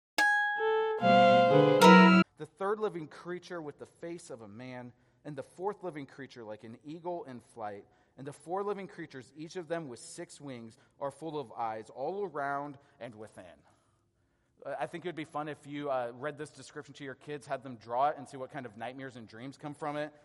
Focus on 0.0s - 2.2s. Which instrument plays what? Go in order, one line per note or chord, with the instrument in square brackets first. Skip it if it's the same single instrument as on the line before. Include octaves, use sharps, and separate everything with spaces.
[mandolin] G#5
[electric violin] A4
[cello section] B2 G3 A3 [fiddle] C5 [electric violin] F5
[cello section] D3 [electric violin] G#4 B4
[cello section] F#3 E4 [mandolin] A#4 B4 [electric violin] E6 F6